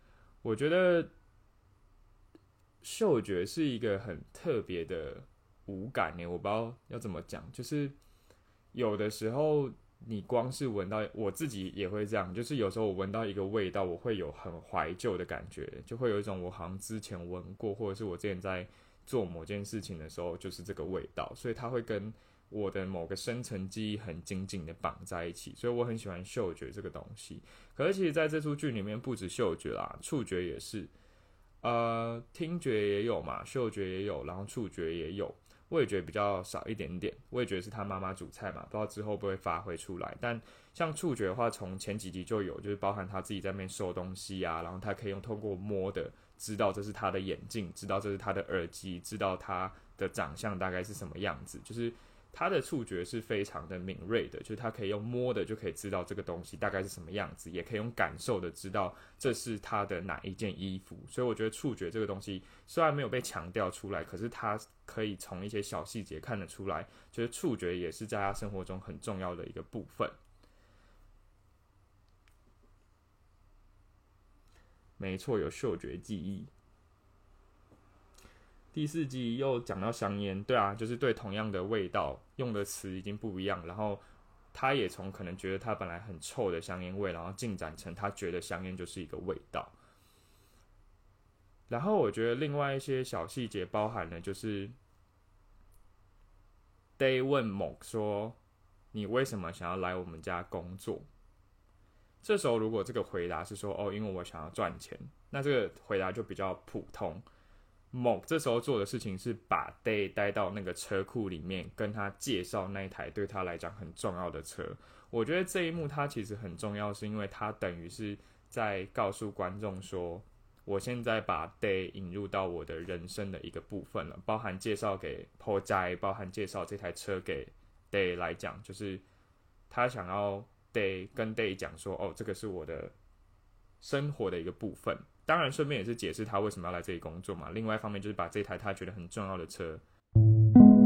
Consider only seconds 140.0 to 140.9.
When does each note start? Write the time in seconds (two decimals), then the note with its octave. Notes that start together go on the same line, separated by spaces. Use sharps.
140.15 A2
140.55 G#3 B3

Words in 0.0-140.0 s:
我觉得嗅觉是一个很特别的五感呢，我不知道要怎么讲，就是有的时候你光是闻到，我自己也会这样，就是有时候我闻到一个味道，我会有很怀旧的感觉，就会有一种我好像之前闻过，或者是我之前在做某件事情的时候，就是这个味道，所以它会跟我的某个深层记忆很紧紧的绑在一起，所以我很喜欢嗅觉这个东西。可是其实在这出剧里面，不止嗅觉啦，触觉也是，呃，听觉也有嘛，嗅觉也有，然后触觉也有，味觉比较少一点点。味觉是他妈妈煮菜嘛，不知道之后会不会发挥出来。但像触觉的话，从前几集就有，就是包含他自己在那边收东西啊，然后他可以用透过摸的知道这是他的眼镜，知道这是他的耳机，知道他的长相大概是什么样子，就是。他的触觉是非常的敏锐的，就是他可以用摸的就可以知道这个东西大概是什么样子，也可以用感受的知道这是他的哪一件衣服。所以我觉得触觉这个东西虽然没有被强调出来，可是他可以从一些小细节看得出来，就是触觉也是在他生活中很重要的一个部分。没错，有嗅觉记忆。第四季又讲到香烟，对啊，就是对同样的味道用的词已经不一样，然后他也从可能觉得他本来很臭的香烟味，然后进展成他觉得香烟就是一个味道。然后我觉得另外一些小细节包含了，就是 Day 问某说：“你为什么想要来我们家工作？”这时候如果这个回答是说：“哦，因为我想要赚钱。”那这个回答就比较普通。某这时候做的事情是把 Day 带到那个车库里面，跟他介绍那一台对他来讲很重要的车。我觉得这一幕他其实很重要，是因为他等于是在告诉观众说，我现在把 Day 引入到我的人生的一个部分了，包含介绍给 p o j 包含介绍这台车给 Day 来讲，就是 他想要 Day 跟 Day 讲说，哦，这个是我的 生活的一个部分。当然，顺便也是解释他为什么要来这里工作嘛。另外一方面，就是把这台他觉得很重要的车